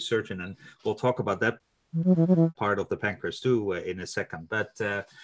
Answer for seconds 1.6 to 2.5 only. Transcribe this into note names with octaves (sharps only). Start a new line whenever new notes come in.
E3
F#3
E3
F#3
E3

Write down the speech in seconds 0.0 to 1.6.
a surgeon, and we'll talk about that